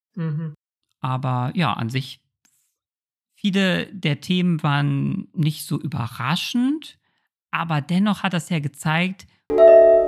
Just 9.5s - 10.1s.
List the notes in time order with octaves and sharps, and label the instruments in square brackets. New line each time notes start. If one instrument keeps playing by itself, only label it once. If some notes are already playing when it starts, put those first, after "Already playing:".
Already playing: [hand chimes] D4 F#4 A4
E5
D#5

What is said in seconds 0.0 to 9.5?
Mhm. Aber ja, an sich viele der Themen waren nicht so überraschend, aber dennoch hat das ja gezeigt,